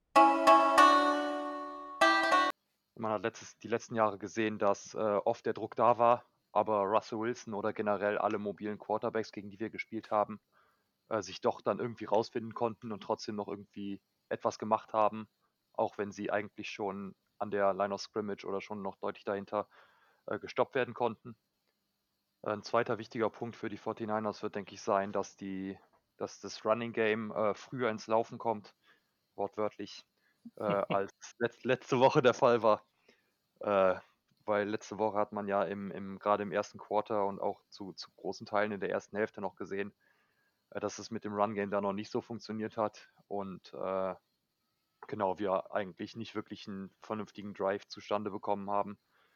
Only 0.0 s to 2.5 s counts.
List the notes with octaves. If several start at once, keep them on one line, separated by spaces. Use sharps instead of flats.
C#4 E4
C#4 E4
D4 F#4
E4 G4
G4
D4 F#4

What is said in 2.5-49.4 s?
Man hat letztes, die letzten Jahre gesehen, dass oft der Druck da war, aber Russell Wilson oder generell alle mobilen Quarterbacks, gegen die wir gespielt haben, äh, sich doch dann irgendwie rausfinden konnten und trotzdem noch irgendwie etwas gemacht haben, auch wenn sie eigentlich schon an der Line of Scrimmage oder schon noch deutlich dahinter äh, gestoppt werden konnten. Ein zweiter wichtiger Punkt für die 49ers wird, denke ich, sein, dass, die, dass das Running Game äh, früher ins Laufen kommt, wortwörtlich äh, als letzt, letzte Woche der Fall war. Weil letzte Woche hat man ja im, im gerade im ersten Quarter und auch zu, zu großen Teilen in der ersten Hälfte noch gesehen, äh, dass es mit dem Run-Game da noch nicht so funktioniert hat. Und äh, genau, wir eigentlich nicht wirklich einen vernünftigen Drive zustande bekommen haben.